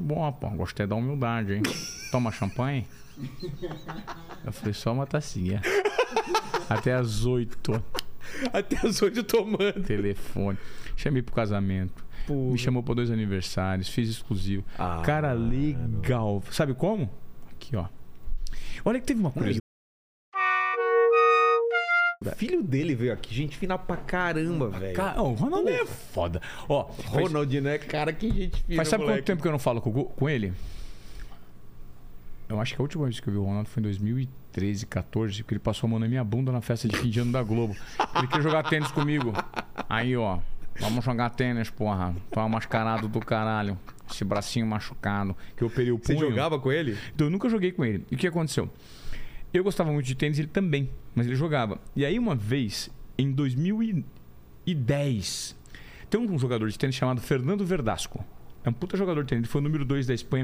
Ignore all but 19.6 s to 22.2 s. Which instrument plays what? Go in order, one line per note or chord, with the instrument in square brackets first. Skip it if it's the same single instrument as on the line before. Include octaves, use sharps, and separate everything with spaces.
[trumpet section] F#4 B4 D6
[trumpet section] F#4 [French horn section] A#4
[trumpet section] F#4 D#6
F5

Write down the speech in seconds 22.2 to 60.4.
o filho dele veio aqui, gente fina pra caramba, velho. Ca- Ó, o Ronaldo é foda. Ó, faz, Ronaldinho é cara que gente fina. mas sabe moleque. quanto tempo que eu não falo com, com ele? Eu acho que a última vez que eu vi o Ronaldo foi em 2013, 14, porque ele passou a mão na minha bunda na festa de fim de ano da Globo. Ele queria jogar tênis comigo. Aí, ó, vamos jogar tênis, porra. É um mascarado do caralho. Esse bracinho machucado. Que eu operei o Você punho. jogava com ele? Então eu nunca joguei com ele. E o que aconteceu? Eu gostava muito de tênis, ele também, mas ele jogava. E aí uma vez, em 2010, tem um jogador de tênis chamado Fernando Verdasco. É um puta jogador de tênis, ele foi o número 2 da Espanha